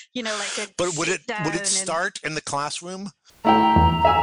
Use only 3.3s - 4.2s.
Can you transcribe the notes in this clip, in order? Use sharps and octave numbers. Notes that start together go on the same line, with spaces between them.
A3 E4 G5 A#5
E2
E5 G#5 E6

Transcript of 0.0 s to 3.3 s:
you know, like a. But would it would it and- start in the classroom?